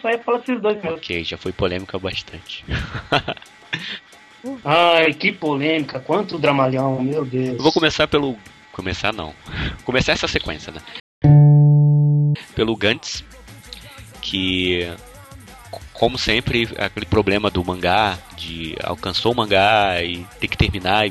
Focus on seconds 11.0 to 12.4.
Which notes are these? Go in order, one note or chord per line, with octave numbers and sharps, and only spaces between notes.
D3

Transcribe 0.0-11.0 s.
Só é falar desses dois mesmo. Ok, já foi polêmica bastante. Ai, que polêmica. Quanto dramalhão, meu Deus. Eu vou começar pelo. Começar não. Começar essa sequência, né?